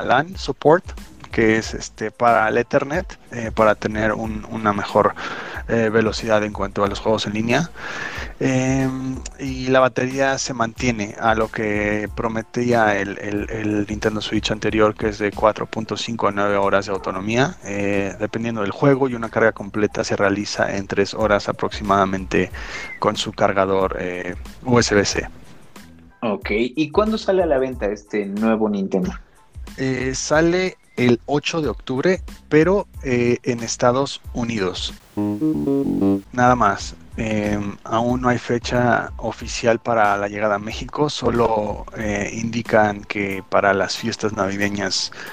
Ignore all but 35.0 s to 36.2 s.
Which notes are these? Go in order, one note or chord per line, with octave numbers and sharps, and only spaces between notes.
G#2
D#3
D2
C#3
F#1
G2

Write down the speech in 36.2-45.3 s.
nada más. Em, aún no hay fecha oficial para la llegada a México, solo eh, indican que para las fiestas navideñas